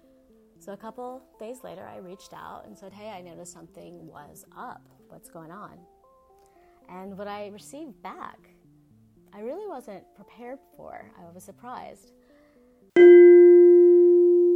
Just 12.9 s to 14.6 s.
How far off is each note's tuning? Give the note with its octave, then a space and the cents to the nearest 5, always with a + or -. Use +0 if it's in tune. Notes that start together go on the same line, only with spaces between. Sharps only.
F4 +10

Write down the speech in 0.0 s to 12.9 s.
So a couple days later, I reached out and said, Hey, I noticed something was up. What's going on? And what I received back, I really wasn't prepared for. I was surprised.